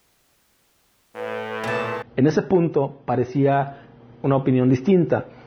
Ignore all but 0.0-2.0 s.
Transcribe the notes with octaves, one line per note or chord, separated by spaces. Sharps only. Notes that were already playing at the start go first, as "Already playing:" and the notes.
A2 B4
A#2 A5